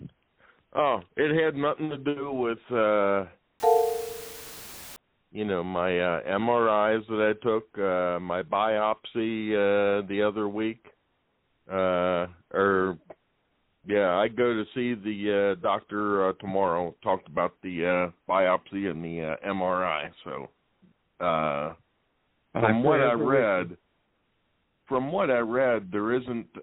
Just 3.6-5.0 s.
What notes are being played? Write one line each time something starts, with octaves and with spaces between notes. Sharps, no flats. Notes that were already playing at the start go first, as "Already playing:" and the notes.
A4 A#4 F5 F#5 A5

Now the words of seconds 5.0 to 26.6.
you know, my uh MRIs that I took, uh my biopsy uh the other week. Uh or yeah, I go to see the uh doctor uh, tomorrow. Talked about the uh biopsy and the uh, MRI. So uh from what I read, from what I read, there isn't,